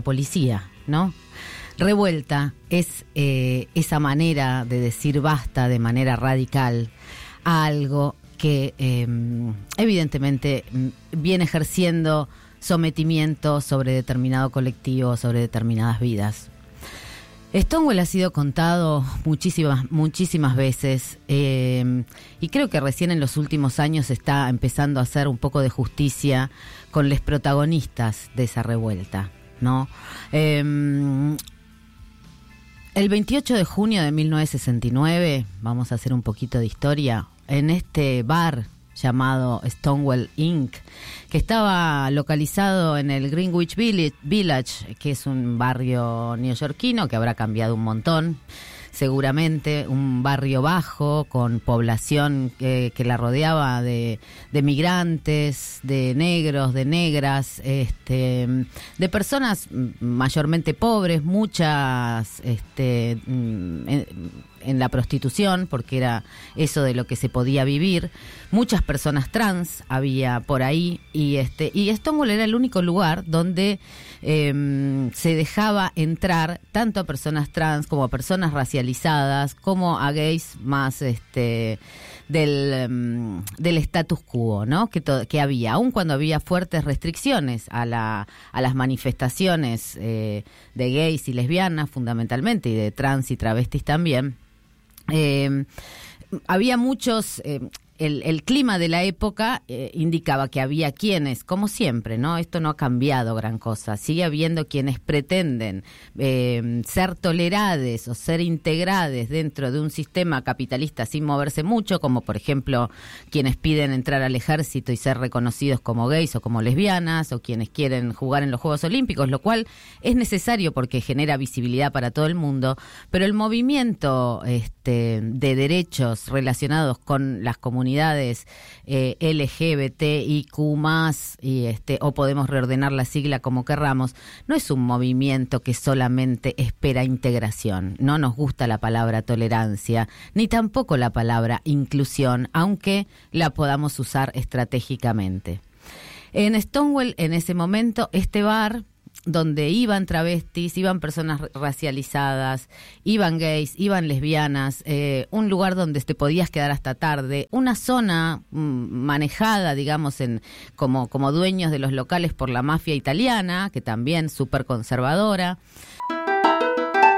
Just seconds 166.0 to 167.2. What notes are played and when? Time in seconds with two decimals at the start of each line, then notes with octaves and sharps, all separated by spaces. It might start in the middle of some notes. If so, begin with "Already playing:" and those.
Already playing: B5
166.10 E4
166.27 G4
166.44 E4 A#5
166.61 B4
166.77 E4
166.94 G4
167.02 A5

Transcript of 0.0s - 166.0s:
policía, ¿no? Revuelta es eh, esa manera de decir basta de manera radical a algo que em, evidentemente mm, viene ejerciendo sometimiento sobre determinado colectivo, sobre determinadas vidas. Stonewall ha sido contado muchísimas, muchísimas veces eh, y creo que recién en los últimos años está empezando a hacer un poco de justicia con los protagonistas de esa revuelta, ¿no? Eh, el 28 de junio de 1969, vamos a hacer un poquito de historia, en este bar llamado Stonewall Inc., que estaba localizado en el Greenwich Village, que es un barrio neoyorquino que habrá cambiado un montón seguramente un barrio bajo con población que, la rodeaba de, migrantes, de negros, de negras, este, de personas mayormente pobres, muchas este, en, la prostitución, porque era eso de lo que se podía vivir, muchas personas trans había por ahí y este y Stonewall era el único lugar donde em, se dejaba entrar tanto a personas trans como a personas racializadas como a gays más este del, em, del status quo, ¿no? Que, que había, aun cuando había fuertes restricciones a, la, a las manifestaciones eh, de gays y lesbianas fundamentalmente y de trans y travestis también. Eh, había muchos, eh, el, clima de la época eh, indicaba que había quienes, como siempre, ¿no? Esto no ha cambiado gran cosa. Sigue habiendo quienes pretenden eh, ser tolerados o ser integrados dentro de un sistema capitalista sin moverse mucho, como por ejemplo quienes piden entrar al ejército y ser reconocidos como gays o como lesbianas, o quienes quieren jugar en los Juegos Olímpicos, lo cual es necesario porque genera visibilidad para todo el mundo, pero el movimiento este, de derechos relacionados con las comunidades comunidades eh, LGBTIQ y este, o podemos reordenar la sigla como querramos, no es un movimiento que solamente espera integración. No nos gusta la palabra tolerancia, ni tampoco la palabra inclusión, aunque la podamos usar estratégicamente. En Stonewall, en ese momento, este bar donde iban travestis, iban personas racializadas, iban gays, iban lesbianas, eh, un lugar donde te podías quedar hasta tarde, una zona mm, manejada, digamos, en como, como dueños de los locales por la mafia italiana, que también súper conservadora